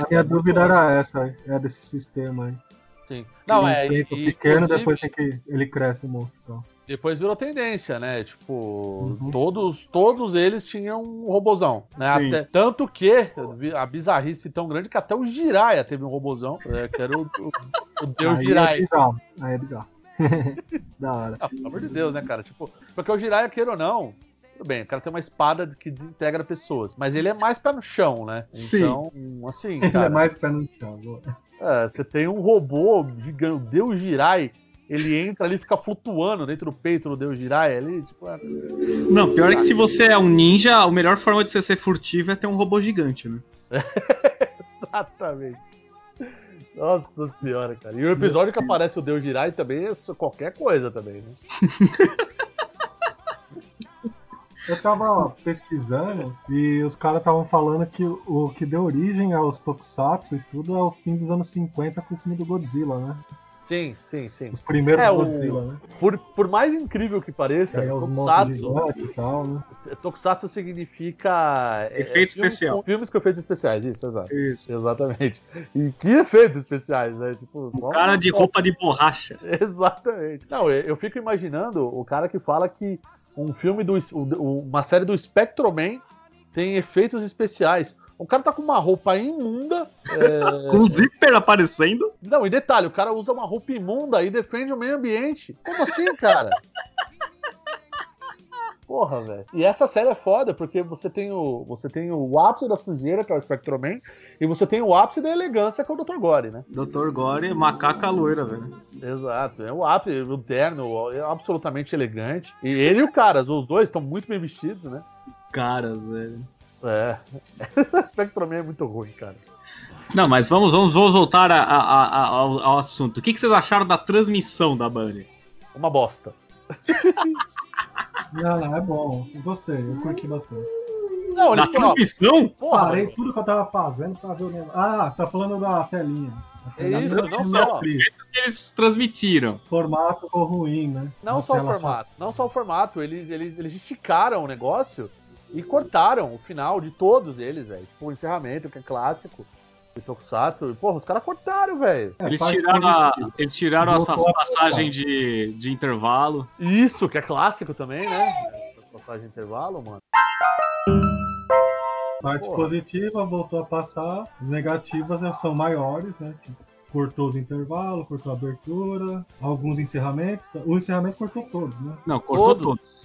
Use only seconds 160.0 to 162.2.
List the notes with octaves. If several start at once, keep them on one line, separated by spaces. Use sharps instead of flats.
A5 A#5 C6 E6 F6 G6
F5 F#5 D#6
D#5 E6
D#2 G#2 G3
E6
C5 E5 A#5 C6